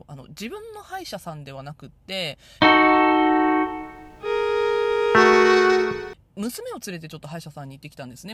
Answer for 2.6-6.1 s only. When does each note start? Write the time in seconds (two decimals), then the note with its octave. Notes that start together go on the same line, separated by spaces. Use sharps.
2.62 D#4 F#4 A4
4.22 G#4 A#4
5.15 A3 F#4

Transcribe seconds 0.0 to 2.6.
あの自分の歯医者さんではなくって